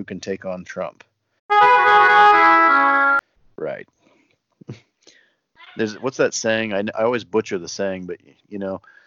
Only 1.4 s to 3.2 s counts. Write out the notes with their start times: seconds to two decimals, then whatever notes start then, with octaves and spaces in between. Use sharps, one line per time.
1.51 G#4
1.61 B4
1.78 F#4
1.85 G#4
1.99 F#4
2.08 G#4
2.33 E4
2.69 C#4